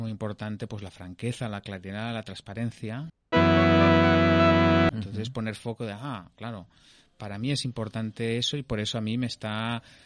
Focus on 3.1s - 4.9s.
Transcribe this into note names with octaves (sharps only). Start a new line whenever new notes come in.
F#2 E3 B3 E4 B4
C#5
D5
F#5
E5